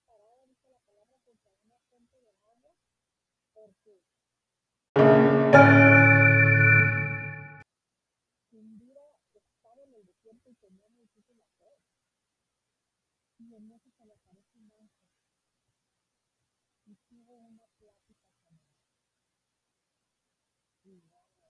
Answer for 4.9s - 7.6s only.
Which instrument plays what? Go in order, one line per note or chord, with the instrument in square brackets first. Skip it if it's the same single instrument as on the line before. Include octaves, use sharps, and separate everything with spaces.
[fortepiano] A#1 C#3
[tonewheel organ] A2 D3 [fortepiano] C#4 G#5 F6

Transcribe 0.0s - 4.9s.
parada, dice la palabra, junto a una fuente de agua, porque